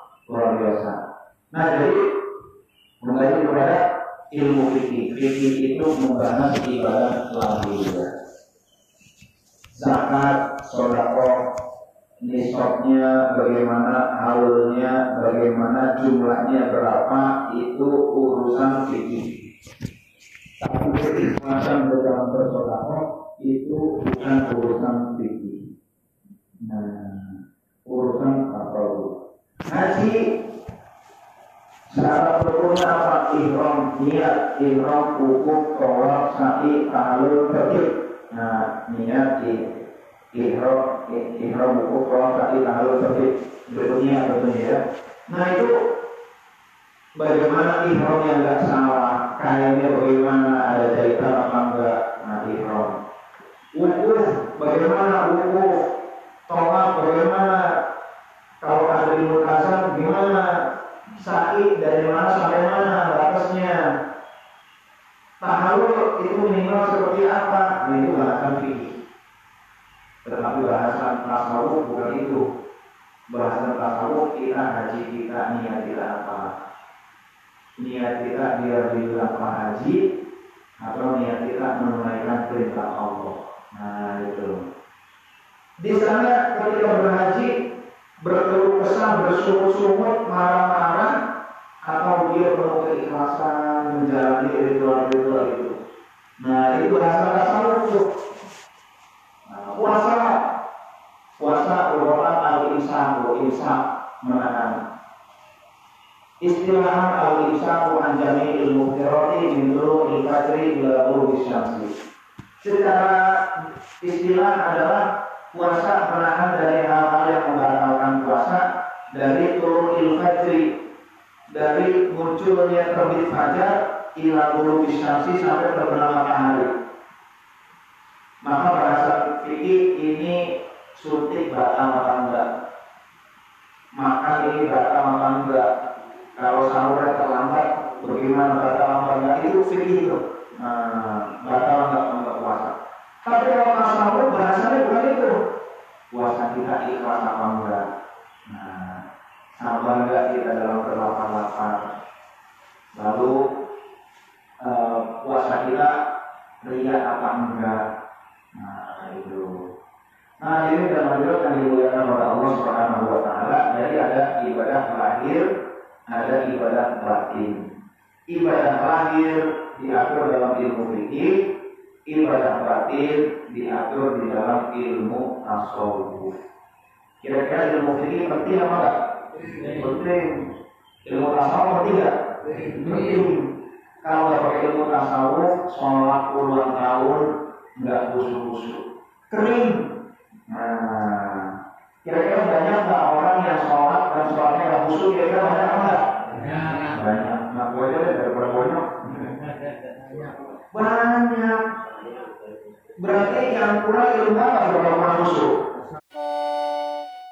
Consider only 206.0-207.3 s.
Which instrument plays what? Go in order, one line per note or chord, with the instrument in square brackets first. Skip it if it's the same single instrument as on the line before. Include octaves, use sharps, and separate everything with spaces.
[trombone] D4 [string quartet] F#5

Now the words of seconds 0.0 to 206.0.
luar biasa. Nah jadi kembali kepada ilmu fikih. Fikih itu membahas ibadah lahir. Zakat sodako nisabnya, bagaimana haulnya, bagaimana jumlahnya berapa, itu urusan fikih. Tapi keikhlasan dalam bersodakoh itu bukan urusan fikih. Nah, urusan apa? Haji Syarat rukunnya apa? Ihram, niat, ihram, hukum, tawaf, sa'i, tahalul, pergi. Nah, niat, ihram ihram buku kalau tadi lalu seperti berikutnya tentunya ya. Nah itu bagaimana ihram yang nggak salah, kainnya bagaimana ada jahitan apa enggak, nah ihram. Wukuf bagaimana wukuf, tolak bagaimana kalau ada di mutasan gimana, sa'i dari mana sampai mana batasnya. Tahalul itu minimal seperti apa? Nah itu bahasan fikih. Tetapi bahasan tasawuf bukan itu. Bahasan tasawuf kita haji kita niat kita apa? Niat kita biar dibilang apa haji atau niat kita menunaikan perintah Allah. Nah itu. Di sana ketika berhaji berkeluh kesah, bersungut-sungut, marah-marah, atau dia penuh keikhlasan menjalani ritual-ritual itu. Nah itu bahasa tasawuf puasa. Puasa merupakan al-insan wa insan menahan istilah al-insan wa anjami ilmu firati min il fajri ila ghurubi syamsi secara istilah adalah puasa menahan dari hal-hal yang membatalkan puasa dari il fajri dari munculnya terbit fajar ila ghurubi syamsi sampai terbenam matahari maka ini suntik batal apa enggak? Berarti yang kurang ilmu apa kalau kurang busuk?